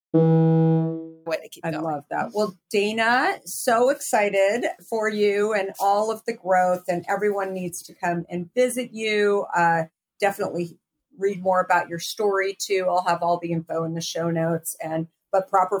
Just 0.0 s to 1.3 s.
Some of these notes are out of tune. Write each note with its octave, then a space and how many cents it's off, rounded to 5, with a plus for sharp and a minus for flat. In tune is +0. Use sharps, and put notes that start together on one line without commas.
E3 -30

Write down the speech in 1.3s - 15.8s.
way to keep I going. love that. Well, Dana, so excited for you and all of the growth, and everyone needs to come and visit you. Uh, definitely read more about your story too. I'll have all the info in the show notes. And but Proper